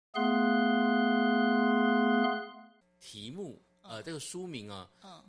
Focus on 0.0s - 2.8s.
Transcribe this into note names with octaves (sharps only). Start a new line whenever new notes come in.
A3 B3 G#4 F5 C6 F#6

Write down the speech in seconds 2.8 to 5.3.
题目，呃，这个书名啊，嗯。